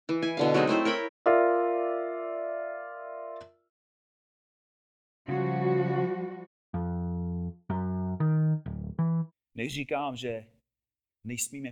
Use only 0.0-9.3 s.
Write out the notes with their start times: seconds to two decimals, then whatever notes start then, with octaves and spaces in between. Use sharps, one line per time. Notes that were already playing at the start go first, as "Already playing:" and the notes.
0.09 E3
0.22 E4 G#5
0.37 B2 D3 F5
0.54 F#3 G#3 C4 D#4
0.67 A3 C4 E4 C5
0.85 A#4 C#5 G5 B5
1.26 F4 A#4 D5 E5
5.29 C#3 F3 G3 F#4
6.74 F2
7.70 F#2
8.20 D#3
8.66 D1
8.99 E3